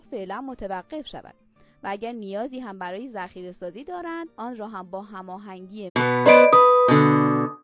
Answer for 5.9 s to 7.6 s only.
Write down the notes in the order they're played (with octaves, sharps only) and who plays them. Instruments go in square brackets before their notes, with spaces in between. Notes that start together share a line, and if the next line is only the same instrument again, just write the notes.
[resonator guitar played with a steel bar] B2 B3
[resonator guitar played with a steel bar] B3 B4 C5 [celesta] D5 D#5 D7
[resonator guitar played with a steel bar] B4 [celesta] D#6
[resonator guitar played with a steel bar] B2 D3